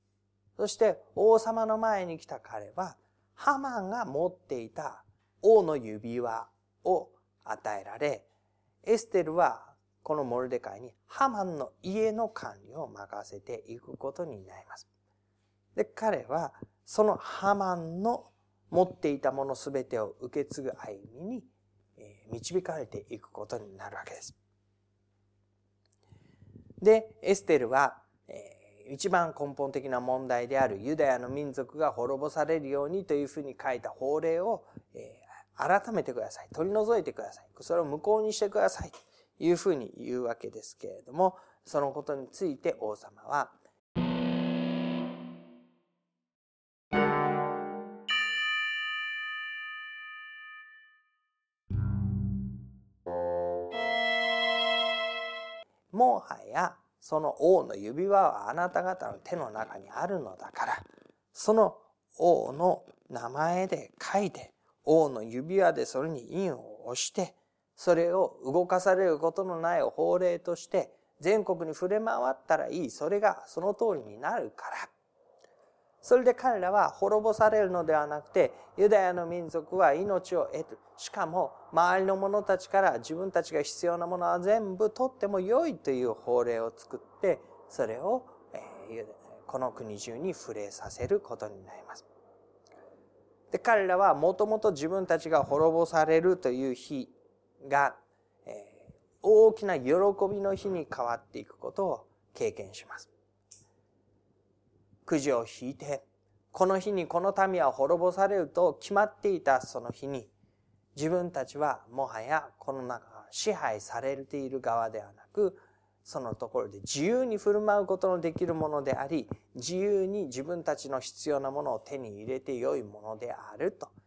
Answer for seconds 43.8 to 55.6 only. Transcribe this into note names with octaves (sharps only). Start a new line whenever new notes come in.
F3 B3
D3 G#3 F#4 A#4 F#5 G5
D#6 A6 A#6 D7 F7 F#7
B1 G2
F2
A#3 E5 C6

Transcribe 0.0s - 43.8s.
そして王様の前に来た彼はハマンが持っていた王の指輪を与えられ、エステルはこのモルデカイにハマンの家の管理を任せていくことになります。で、彼はそのハマンの持っていたものすべてを受け継ぐ歩みに導かれていくことになるわけです。で、エステルは、一番根本的な問題であるユダヤの民族が滅ぼされるようにというふうに書いた法令を、改めてください。取り除いてください。それを無効にしてください。いうふうに言うわけですけれども、そのことについて王様は、